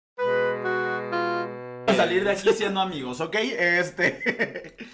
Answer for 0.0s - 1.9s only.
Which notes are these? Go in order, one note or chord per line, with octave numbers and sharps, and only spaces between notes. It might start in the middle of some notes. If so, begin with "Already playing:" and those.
B2 G#3 B4
F#4
F4